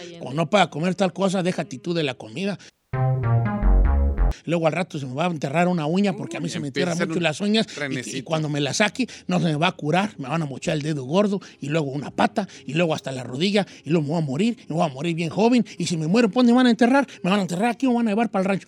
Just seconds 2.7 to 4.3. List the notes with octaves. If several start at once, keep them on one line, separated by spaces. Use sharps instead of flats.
C3
A#2
G#3
F#1
C#2
F1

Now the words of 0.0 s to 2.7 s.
yendo. Cuando no pueda comer tal cosa, deja actitud de la comida.